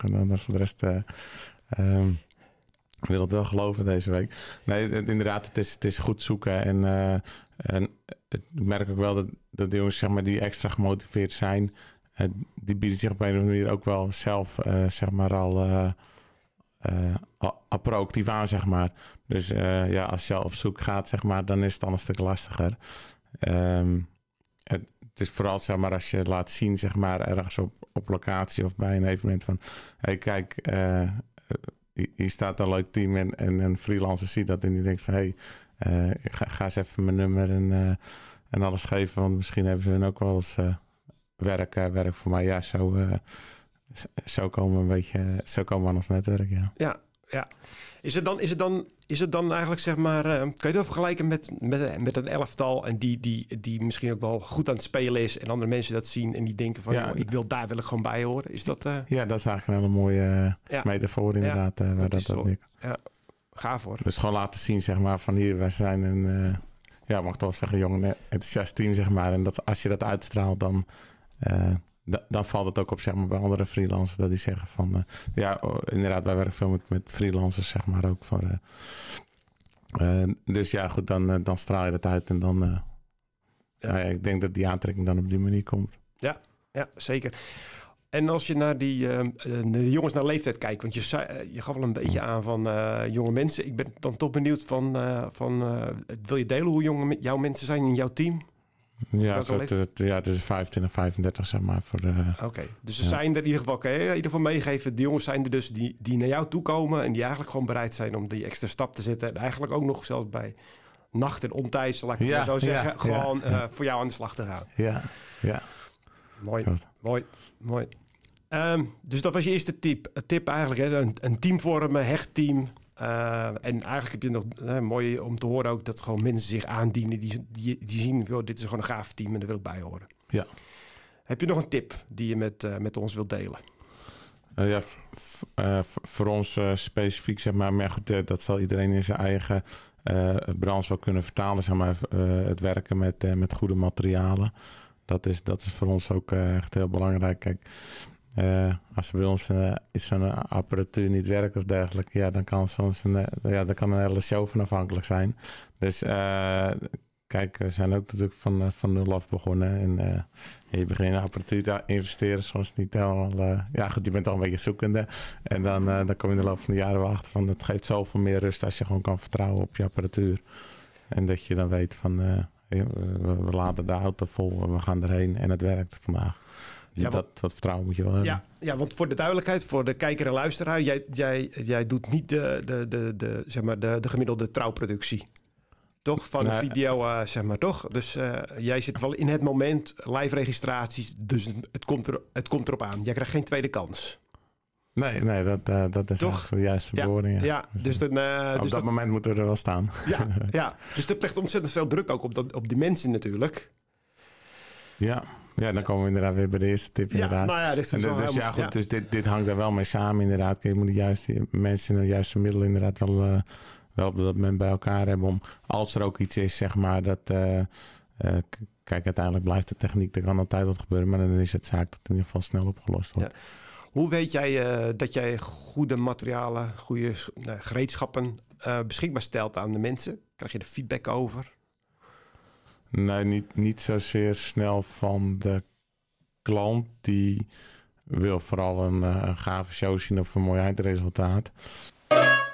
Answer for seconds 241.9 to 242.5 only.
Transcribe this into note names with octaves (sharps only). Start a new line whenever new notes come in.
D#4
E5
C#5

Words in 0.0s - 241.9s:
En dan voor de rest um, wil het wel geloven deze week. Nee, inderdaad, het is, het is goed zoeken. En, en ik merk ook wel dat, dat jongens zeg maar, die extra gemotiveerd zijn... die bieden zich op een of andere manier ook wel zelf zeg maar al... al proactief aan, zeg maar. Dus ja, als je op zoek gaat, zeg maar, dan is het dan een stuk lastiger. Um, het, is vooral zeg maar als je laat zien, zeg maar, ergens op, op locatie of bij een evenement van hey, kijk, uh, hier staat een leuk team en, en een freelancer ziet dat en die denkt van hey, ga, ga eens even mijn nummer en, uh, en alles geven, want misschien hebben ze dan ook wel eens werk, werk voor mij. Ja, zo, zo komen we een beetje, zo komen we aan ons netwerk, ja. Ja, ja. Is het dan, is het dan, is het dan eigenlijk, zeg maar, uh, kan je het vergelijken met, met, met een elftal en die, die, die misschien ook wel goed aan het spelen is en andere mensen dat zien en die denken van, ja. ik wil daar wil ik gewoon bij horen. Is dat? Uh... Ja, dat is eigenlijk een hele mooie uh, ja. metafoor inderdaad. Ja, waar dat, dat, dat ja, gaaf hoor. Dus gewoon laten zien, zeg maar, van hier, wij zijn een, ja, mag toch wel zeggen, jong enthousiast team, zeg maar. En dat als je dat uitstraalt, dan dan valt het ook op zeg maar, bij andere freelancers dat die zeggen van uh, ja, oh, inderdaad, wij werken veel met, met freelancers, zeg maar ook voor. Uh, uh, dus ja, goed, dan, dan straal je dat uit en dan. Ja. Nou ja, ik denk dat die aantrekking dan op die manier komt. Ja, ja zeker. En als je naar die de jongens naar leeftijd kijkt, want je, zei, je gaf wel een beetje aan van jonge mensen. Ik ben dan toch benieuwd van, van wil je delen hoe jonge jouw mensen zijn in jouw team? Ja, zo, het, ja, dus 25, 35 zeg maar. Oké, dus ze zijn er in ieder geval, kan je in ieder geval meegeven. De jongens zijn er dus die, die naar jou toe komen en die eigenlijk gewoon bereid zijn om die extra stap te zetten. En eigenlijk ook nog zelfs bij nacht en ontijds, laat ik het zo zeggen, gewoon voor jou aan de slag te gaan. Ja, ja. Mooi, mooi, mooi. Um, dus dat was je eerste tip. tip eigenlijk, hè? Een, een team vormen, hecht team. Uh, en eigenlijk heb je nog uh, mooi om te horen ook dat gewoon mensen zich aandienen die, die, die zien, joh, dit is gewoon een gaaf team en daar wil ik bij horen. Ja. Heb je nog een tip die je met, uh, met ons wilt delen? ja, voor ons specifiek, zeg maar, maar goed, dat zal iedereen in zijn eigen branche wel kunnen vertalen, zeg maar, het werken met, met goede materialen. Dat is, dat is voor ons ook echt heel belangrijk. Kijk, uh, als er bij ons uh, iets van een apparatuur niet werkt of dergelijke, ja, dan kan soms een, uh, ja, dan kan een hele show van afhankelijk zijn. Dus kijk, we zijn ook natuurlijk van, van nul af begonnen. En je begint in apparatuur te investeren, soms niet helemaal. ja, goed, je bent al een beetje zoekende. En dan, dan kom je in de loop van de jaren wel achter van het geeft zoveel meer rust als je gewoon kan vertrouwen op je apparatuur. En dat je dan weet van we, laden de auto vol, we gaan erheen en het werkt vandaag. Ja, dat, wat vertrouwen moet je wel hebben. Ja, ja, want voor de duidelijkheid, voor de kijker en luisteraar, jij, jij, jij doet niet de, de, de, de, zeg maar de, de gemiddelde trouwproductie. Toch? Van een video, uh, zeg maar, toch? Dus uh, jij zit wel in het moment, live registraties, dus het komt, er, het komt erop aan. Jij krijgt geen tweede kans. Nee, nee dat, uh, dat is toch de juiste bewoording. Ja, ja. Dus, dus, dan, op dus dat, dat, moment moeten we er wel staan. Ja, ja. dus dat legt ontzettend veel druk ook op, dat, op die mensen natuurlijk. Ja. Ja, dan komen we inderdaad weer bij de eerste tip. Ja, inderdaad. Nou ja, dit is en dus, ja, goed, dus dit, dit hangt daar wel mee samen inderdaad. Kijk, je moet de juiste mensen en de juiste middelen inderdaad wel, uh, wel op dat moment bij elkaar hebben. Om als er ook iets is, zeg maar, dat... Uh, uh, kijk, uiteindelijk blijft de techniek, er kan altijd wat gebeuren. Maar dan is het zaak dat het in ieder geval snel opgelost wordt. Ja. Hoe weet jij dat jij goede materialen, goede gereedschappen beschikbaar stelt aan de mensen? Krijg je er feedback over? Nee, niet, niet zozeer snel van de klant. Die wil vooral een, eh, een gave show zien of een mooi eindresultaat.